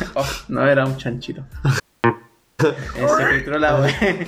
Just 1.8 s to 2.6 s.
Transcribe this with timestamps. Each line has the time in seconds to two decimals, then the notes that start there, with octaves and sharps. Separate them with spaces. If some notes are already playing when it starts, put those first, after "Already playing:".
2.04 A#2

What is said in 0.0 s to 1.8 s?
Oh, no, era un chanchito.